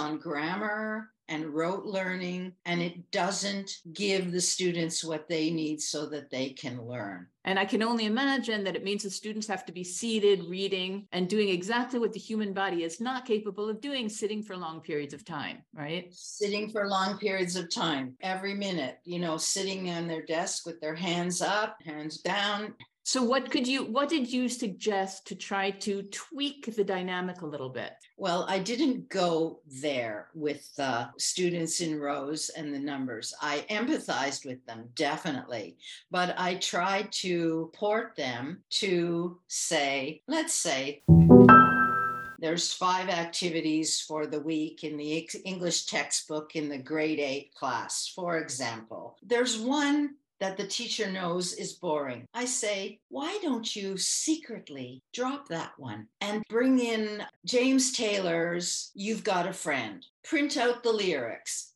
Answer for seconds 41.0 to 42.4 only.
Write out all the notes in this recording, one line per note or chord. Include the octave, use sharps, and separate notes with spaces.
E2
B2 G3 B3
E6 G6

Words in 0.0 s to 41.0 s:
on grammar and rote learning, and it doesn't give the students what they need so that they can learn. And I can only imagine that it means the students have to be seated, reading, and doing exactly what the human body is not capable of doing, sitting for long periods of time, right? Sitting for long periods of time, every minute, you know, sitting on their desk with their hands up, hands down, so what could you what did you suggest to try to tweak the dynamic a little bit? Well, I didn't go there with the students in rows and the numbers. I empathized with them definitely, but I tried to port them to say, let's say